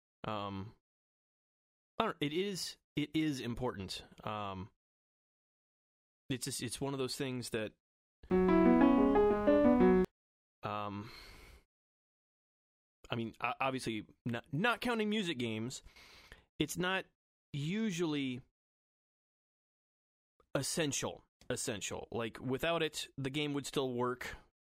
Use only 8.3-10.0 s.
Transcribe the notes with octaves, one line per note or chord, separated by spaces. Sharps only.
F#3
E4
B3
C#4
G#3
G#4
G#3
D4
B3
F#3